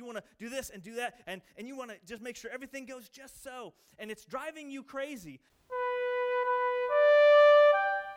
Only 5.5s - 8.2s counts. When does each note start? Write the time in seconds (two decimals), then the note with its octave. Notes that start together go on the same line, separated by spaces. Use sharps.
5.73 B4
6.45 B4
6.91 D5
7.73 G5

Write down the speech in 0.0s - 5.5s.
You want to do this and do that. And, and you want to just make sure everything goes just so. And it's driving you crazy.